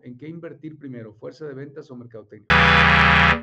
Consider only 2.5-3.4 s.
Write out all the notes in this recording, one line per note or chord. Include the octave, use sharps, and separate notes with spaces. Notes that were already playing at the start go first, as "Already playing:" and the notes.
Already playing: D#2 C#3 E3 G3 B4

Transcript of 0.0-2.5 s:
¿En qué invertir primero? ¿Fuerza de ventas o mercadotecnia?